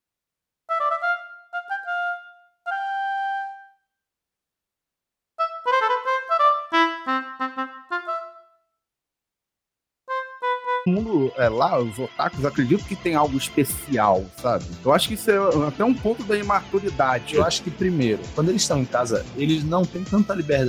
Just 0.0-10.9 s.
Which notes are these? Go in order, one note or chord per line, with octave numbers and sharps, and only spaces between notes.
E5
D5
E5
F5
F5
G5
F5
F5
G5
E5
B4
C5
A4
B4
C5
E5
D5
E4
C4
C4
C4
F4
E5
C5
B4
B4